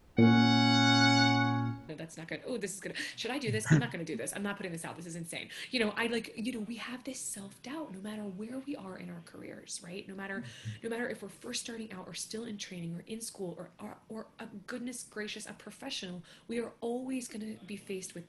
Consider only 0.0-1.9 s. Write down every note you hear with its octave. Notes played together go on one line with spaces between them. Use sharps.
A#2 C#4 F#5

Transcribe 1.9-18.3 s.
No that's not good. Oh this is good should i do this? I'm not going to do this. I'm not putting this out. This is insane. You know i like you know we have this self-doubt no matter where we are in our careers right? No matter no matter if we're first starting out or still in training or in school or or, or a goodness gracious a professional we are always going to be faced with